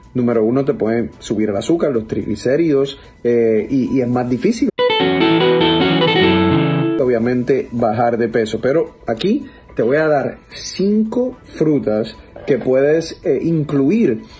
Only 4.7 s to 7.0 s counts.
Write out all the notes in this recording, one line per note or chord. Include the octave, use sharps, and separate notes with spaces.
B4
A4
E2 C#4 F#4
E4 A4
E3
F#4 B4
E2 E4 A4
C#4 F#4
E3
B4
A4
F#4
F#2 E4 A4
C#3 E3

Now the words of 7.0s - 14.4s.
obviamente bajar de peso, pero aquí te voy a dar cinco frutas que puedes eh, incluir